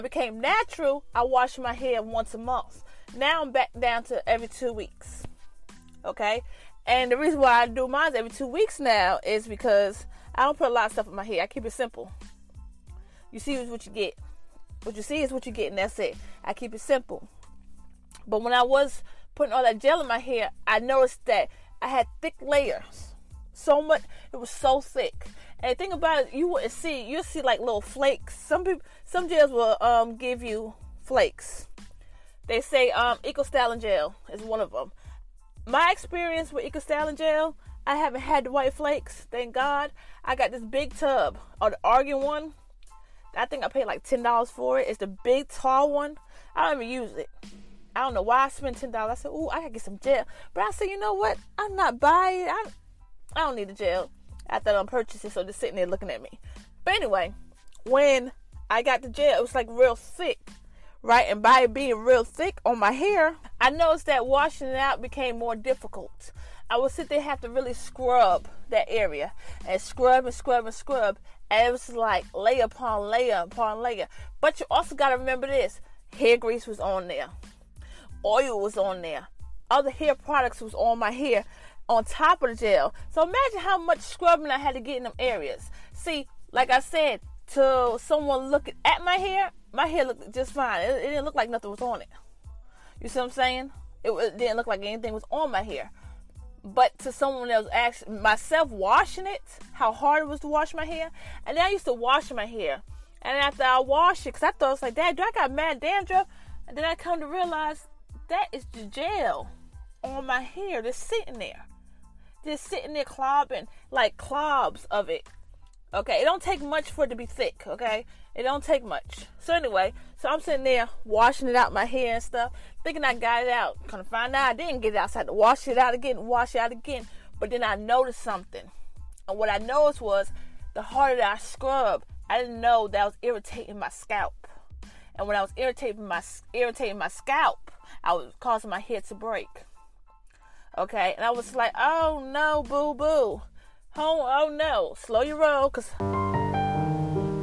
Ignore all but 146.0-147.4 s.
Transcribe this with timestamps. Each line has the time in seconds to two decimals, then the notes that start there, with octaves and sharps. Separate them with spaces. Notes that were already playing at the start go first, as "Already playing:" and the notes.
Already playing: G2 G3
146.13 C6
146.34 G1 A#5
146.54 G5
146.75 D#3
147.15 G3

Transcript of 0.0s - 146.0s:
became natural, I washed my hair once a month. Now I'm back down to every two weeks. Okay? And the reason why I do mine every two weeks now is because I don't put a lot of stuff in my hair. I keep it simple. You see what you get. What you see is what you get, and that's it. I keep it simple. But when I was putting all that gel in my hair, I noticed that I had thick layers. So much, it was so thick. And the thing about it, you wouldn't see, you'll see like little flakes. Some people, some gels will um, give you flakes. They say um, Eco Styling Gel is one of them. My experience with Eco Styling Gel, I haven't had the white flakes. Thank God. I got this big tub, or the Argan one. I think I paid like ten dollars for it. It's the big tall one. I don't even use it. I don't know why I spent ten dollars. I said, "Ooh, I gotta get some gel," but I said, "You know what? I'm not buying. I, I don't need the gel." After I'm purchasing, so just sitting there looking at me. But anyway, when I got the gel, it was like real thick, right? And by it being real thick on my hair, I noticed that washing it out became more difficult. I would sit there have to really scrub that area and scrub and scrub and scrub. It was like layer upon layer upon layer. But you also got to remember this hair grease was on there, oil was on there, other hair products was on my hair on top of the gel. So imagine how much scrubbing I had to get in them areas. See, like I said, to someone looking at my hair, my hair looked just fine. It, it didn't look like nothing was on it. You see what I'm saying? It, it didn't look like anything was on my hair. But to someone else, actually, myself washing it, how hard it was to wash my hair. And then I used to wash my hair. And after I wash it, because I thought it was like, Dad, do I got mad dandruff? And then I come to realize that is the gel on my hair just sitting there. Just sitting there clobbing, like clobs of it. Okay, it don't take much for it to be thick, okay? It don't take much. So anyway, so I'm sitting there washing it out my hair and stuff, thinking I got it out. Kind of find out I didn't get it outside to wash it out again, wash it out again. But then I noticed something. And what I noticed was the harder I scrub, I didn't know that was irritating my scalp. And when I was irritating my irritating my scalp, I was causing my hair to break. Okay, and I was like, oh no, boo boo. Oh, oh no, slow your roll because